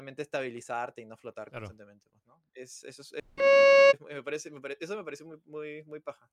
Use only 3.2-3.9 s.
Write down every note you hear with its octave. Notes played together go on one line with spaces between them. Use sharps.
C#5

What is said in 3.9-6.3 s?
me parece, eso me parece muy, muy, muy paja.